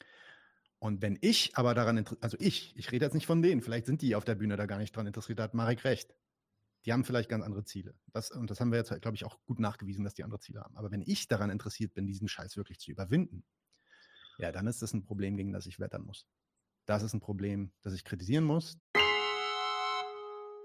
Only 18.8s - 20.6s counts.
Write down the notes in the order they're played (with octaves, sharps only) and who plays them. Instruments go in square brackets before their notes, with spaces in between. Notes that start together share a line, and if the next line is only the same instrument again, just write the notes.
[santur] G#4 D6 [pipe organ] F#5 C6 E6 [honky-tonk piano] B6 C7 F7